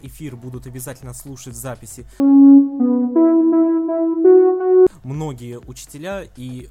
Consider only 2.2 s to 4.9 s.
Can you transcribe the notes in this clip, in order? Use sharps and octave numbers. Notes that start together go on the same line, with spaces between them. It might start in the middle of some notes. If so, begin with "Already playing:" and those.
Already playing: C#4
B3
E4
E4
E4
F#4
F#4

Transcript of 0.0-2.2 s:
эфир будут обязательно слушать в записи